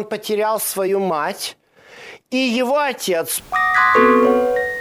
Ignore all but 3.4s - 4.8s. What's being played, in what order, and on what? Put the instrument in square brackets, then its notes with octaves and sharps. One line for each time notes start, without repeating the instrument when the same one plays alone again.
[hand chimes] F#5 D6 D#6 A#6
C6 D6 D#6 F#6 G#6 B6
B3 C4 F#4 A4 B4 C#6
B4 C#5 F#5
A#6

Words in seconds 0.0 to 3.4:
потерял свою мать, и его отец,